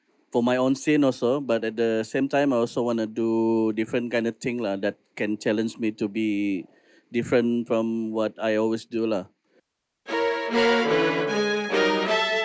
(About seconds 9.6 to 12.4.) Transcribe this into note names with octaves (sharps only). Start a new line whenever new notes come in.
E4 A#4 C#5
A#3 F#4 A#4 C#5 F5 B5
D3 E3 C#4 B4
G#3 G#5
F#3 G3 D#4 A#4
A4 E5 A5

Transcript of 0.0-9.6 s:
for my own scene also. But at the same time, I also want to do different kind of thing lah that can challenge me to be different from what I always do lah.